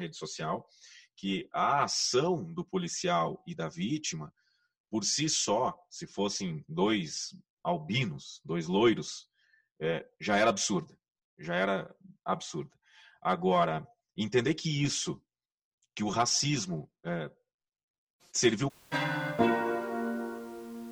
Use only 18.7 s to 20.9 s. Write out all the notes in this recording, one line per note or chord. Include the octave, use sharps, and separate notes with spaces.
C#3 C4 D4
G3 A#3 F4 F#4 A#5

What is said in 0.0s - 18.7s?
rede social, que a ação do policial e da vítima, por si só, se fossem dois albinos, dois loiros, é, já era absurda. Já era absurda. Agora, entender que isso, que o racismo é, serviu